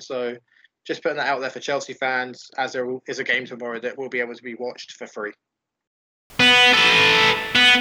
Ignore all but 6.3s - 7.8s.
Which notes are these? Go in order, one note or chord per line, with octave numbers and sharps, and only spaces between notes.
B3
A4 B4
B3